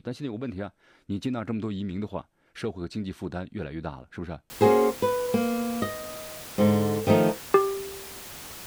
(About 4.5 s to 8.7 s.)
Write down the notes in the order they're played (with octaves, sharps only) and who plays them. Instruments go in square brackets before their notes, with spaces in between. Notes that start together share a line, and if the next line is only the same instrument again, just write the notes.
[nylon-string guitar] A#3 C#4 D#4 F#4 G#4 C5
B4
A#3
D#5
G#2 D3
D#3 F3 A3 D#4
[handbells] G4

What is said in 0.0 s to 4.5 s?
但现在有个问题啊，你接纳这么多移民的话，社会和经济负担越来越大了，是不是？